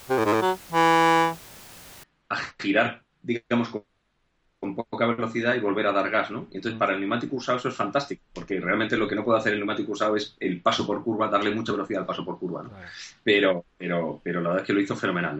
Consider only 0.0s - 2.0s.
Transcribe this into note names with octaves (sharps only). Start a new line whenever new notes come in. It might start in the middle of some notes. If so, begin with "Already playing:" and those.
C3
A2
G#2
A2
F#3
E3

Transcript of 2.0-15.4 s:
a girar, digamos, con, con, poca velocidad y volver a dar gas, ¿no? Entonces, para el neumático usado eso es fantástico, porque realmente lo que no puede hacer el neumático usado es el paso por curva, darle mucha velocidad al paso por curva, ¿no? Pero, pero, pero la verdad es que lo hizo fenomenal.